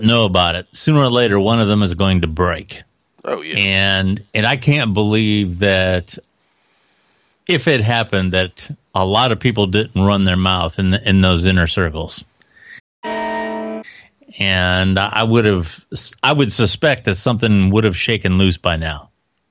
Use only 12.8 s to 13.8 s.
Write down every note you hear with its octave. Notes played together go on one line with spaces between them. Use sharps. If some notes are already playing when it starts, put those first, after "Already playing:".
A3 D#4 E4 A#5